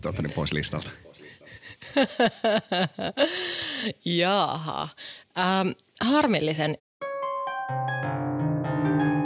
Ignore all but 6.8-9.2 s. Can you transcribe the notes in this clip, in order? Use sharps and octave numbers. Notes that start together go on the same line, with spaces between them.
C#5
C6
G5
C3
G#5
G1
D#3
D2
G4
G#5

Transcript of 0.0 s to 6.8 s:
tuota, niin pois listalta. Jaha. Ähm, harmillisen